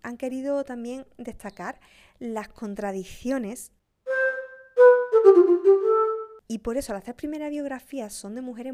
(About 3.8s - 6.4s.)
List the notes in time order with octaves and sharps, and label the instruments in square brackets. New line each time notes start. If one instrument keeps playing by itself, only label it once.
[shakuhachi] C5
B4
A4
G4
F4
F4
G4
A4